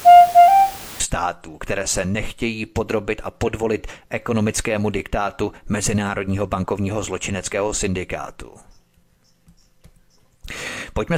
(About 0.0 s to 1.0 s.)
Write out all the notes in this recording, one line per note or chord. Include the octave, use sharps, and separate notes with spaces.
F5
F5
G5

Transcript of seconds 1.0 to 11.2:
států, které se nechtějí podrobit a podvolit ekonomickému diktátu Mezinárodního bankovního zločineckého syndikátu. Pojďme